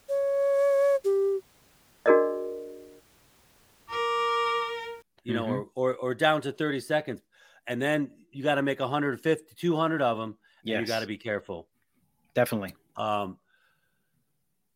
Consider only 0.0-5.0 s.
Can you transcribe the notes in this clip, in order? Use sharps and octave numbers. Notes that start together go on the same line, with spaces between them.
C#5
G4
D4 F#4 G#4 A#4 D5 D#5
A#4 D6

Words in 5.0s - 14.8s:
you know, Mhm. or, or or down to 30 seconds. And then you got to make 150, 200 of them. And you got to be careful. Definitely. Um,